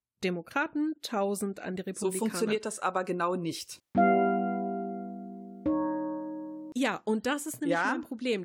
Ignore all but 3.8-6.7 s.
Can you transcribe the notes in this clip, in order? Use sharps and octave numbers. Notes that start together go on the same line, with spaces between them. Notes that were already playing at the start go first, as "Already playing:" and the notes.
G3 B3 E4 F5
D#4 C#5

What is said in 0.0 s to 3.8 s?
Demokraten, 1000 an die Republikaner. So funktioniert das aber genau nicht.